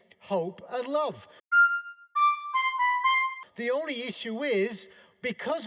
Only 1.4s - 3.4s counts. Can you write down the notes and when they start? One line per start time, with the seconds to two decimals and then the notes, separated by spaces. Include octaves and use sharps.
1.52 F6
2.16 D6
2.54 C6
2.78 B5
3.04 C6